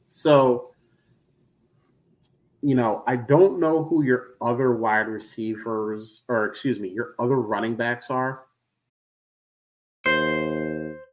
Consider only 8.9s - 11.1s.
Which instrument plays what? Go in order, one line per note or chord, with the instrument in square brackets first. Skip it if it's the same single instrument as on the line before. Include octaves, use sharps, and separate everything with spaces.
[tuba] D#2 [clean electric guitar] C5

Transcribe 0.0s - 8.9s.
So, you know, I don't know who your other wide receivers, or excuse me, your other running backs are.